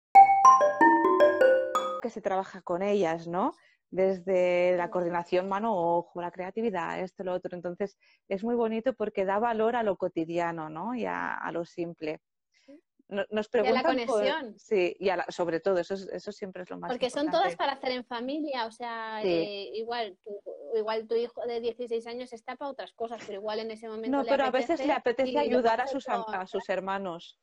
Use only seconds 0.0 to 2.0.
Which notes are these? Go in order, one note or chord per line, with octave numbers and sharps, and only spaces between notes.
G5
C6
D5
E4
F#4
D5
C5
D#6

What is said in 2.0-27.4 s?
que se trabaja con ellas, ¿no? Desde la coordinación mano-ojo, la creatividad, esto, lo otro. Entonces, es muy bonito porque da valor a lo cotidiano, ¿no? Y a, lo simple. Nos preguntan y a la conexión. sí, y sobre todo, eso, eso siempre es lo más Porque son todas para hacer en familia, o sea, eh, igual, tu, igual tu hijo de 16 años está para otras cosas, pero igual en ese momento. No, pero a veces le apetece ayudar a sus, a sus hermanos.